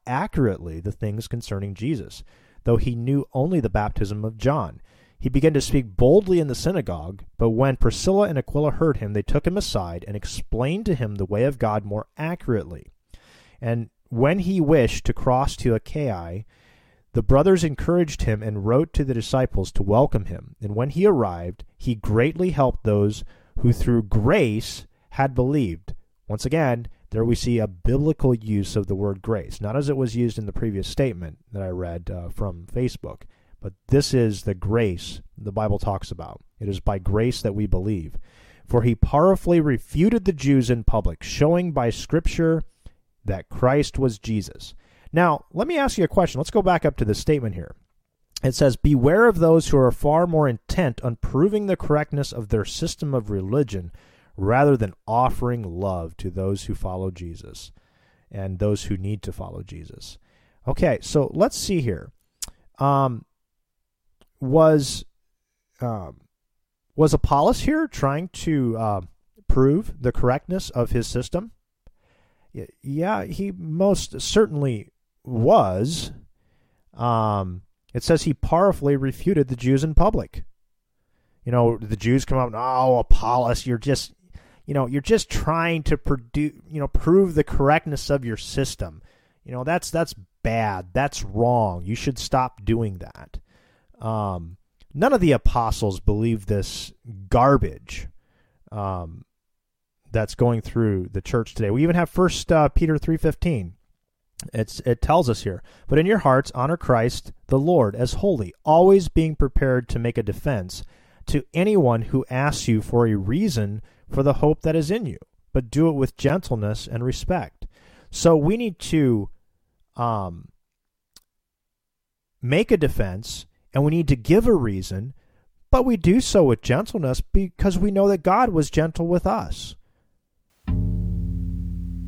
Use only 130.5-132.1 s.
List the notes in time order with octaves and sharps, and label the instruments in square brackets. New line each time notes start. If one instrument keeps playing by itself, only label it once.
[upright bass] G#1 F2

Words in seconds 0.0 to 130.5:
accurately the things concerning Jesus, though he knew only the baptism of John. He began to speak boldly in the synagogue, but when Priscilla and Aquila heard him, they took him aside and explained to him the way of God more accurately. And when he wished to cross to Achaia, the brothers encouraged him and wrote to the disciples to welcome him. And when he arrived, he greatly helped those who through grace had believed. Once again, there we see a biblical use of the word grace, not as it was used in the previous statement that I read uh, from Facebook, But this is the grace the Bible talks about. It is by grace that we believe. For he powerfully refuted the Jews in public, showing by Scripture that Christ was Jesus. Now, let me ask you a question. Let's go back up to the statement here. It says, Beware of those who are far more intent on proving the correctness of their system of religion rather than offering love to those who follow Jesus and those who need to follow Jesus. Okay, so let's see here. Um, was um, was Apollos here trying to uh, prove the correctness of his system? Yeah, he most certainly was. Um, it says he powerfully refuted the Jews in public. You know, the Jews come up, oh, Apollos, you're just, you know, you're just trying to produce, you know, prove the correctness of your system. You know, that's that's bad. That's wrong. You should stop doing that. Um, none of the apostles believe this garbage um, that's going through the church today. We even have First uh, Peter three fifteen. It's it tells us here, but in your hearts honor Christ the Lord as holy, always being prepared to make a defense to anyone who asks you for a reason for the hope that is in you, but do it with gentleness and respect. So we need to um, make a defense and we need to give a reason, but we do so with gentleness because we know that God was gentle with us.